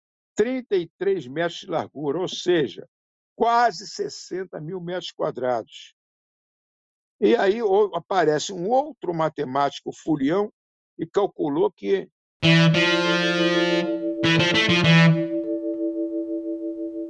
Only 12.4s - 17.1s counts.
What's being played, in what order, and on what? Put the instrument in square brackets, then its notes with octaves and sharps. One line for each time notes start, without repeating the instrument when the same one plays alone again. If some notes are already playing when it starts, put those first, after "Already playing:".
[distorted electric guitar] E3 [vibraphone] D5
[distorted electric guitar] F3 [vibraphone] E4
[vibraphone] A4
E4
D5
E4
[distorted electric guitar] E3 [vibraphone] A4
[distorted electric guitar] F3
[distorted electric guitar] A3 [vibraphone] E4
[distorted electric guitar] F3
[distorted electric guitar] E3 [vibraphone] D5
[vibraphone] E4
A4
E4